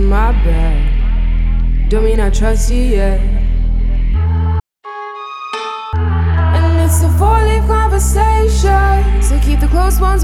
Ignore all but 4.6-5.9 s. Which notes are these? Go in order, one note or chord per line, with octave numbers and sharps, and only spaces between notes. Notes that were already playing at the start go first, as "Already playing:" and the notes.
G#4 C#6
D#6
A4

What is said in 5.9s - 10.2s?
And it's four-leaf conversation, so keep the close ones